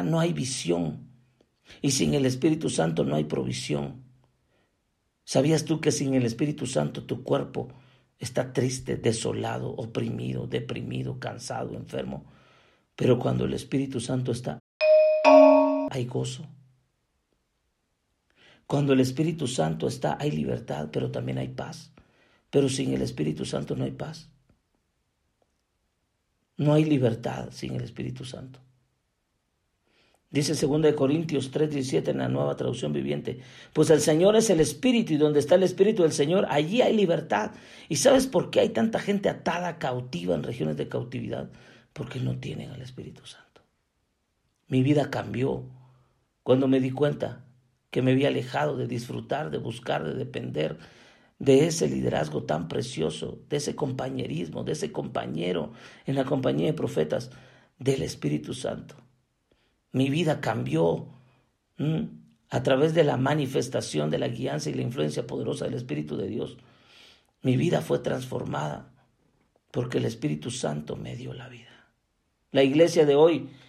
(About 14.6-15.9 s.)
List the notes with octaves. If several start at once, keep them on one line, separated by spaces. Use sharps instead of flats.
D#5
C#4 D5 D#5 F5 A5 A#5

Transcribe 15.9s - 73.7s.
hay gozo. Cuando el Espíritu Santo está, hay libertad, pero también hay paz. Pero sin el Espíritu Santo no hay paz. No hay libertad sin el Espíritu Santo. Dice 2 Corintios 3:17 en la nueva traducción viviente, pues el Señor es el Espíritu y donde está el Espíritu del Señor, allí hay libertad. ¿Y sabes por qué hay tanta gente atada, cautiva en regiones de cautividad? Porque no tienen al Espíritu Santo. Mi vida cambió cuando me di cuenta que me había alejado de disfrutar, de buscar, de depender de ese liderazgo tan precioso, de ese compañerismo, de ese compañero en la compañía de profetas, del Espíritu Santo. Mi vida cambió a través de la manifestación de la guianza y la influencia poderosa del Espíritu de Dios. Mi vida fue transformada porque el Espíritu Santo me dio la vida. La iglesia de hoy